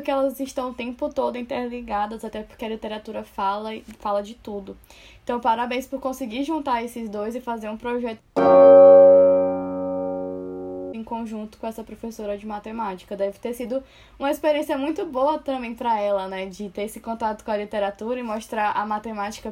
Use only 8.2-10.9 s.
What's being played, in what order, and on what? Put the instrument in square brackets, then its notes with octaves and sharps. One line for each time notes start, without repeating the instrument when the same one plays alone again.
[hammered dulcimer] F#2 G5